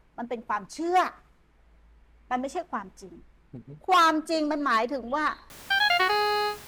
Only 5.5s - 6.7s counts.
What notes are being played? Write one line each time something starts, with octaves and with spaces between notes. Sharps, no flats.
G5
G#5
F5
F#4
G#4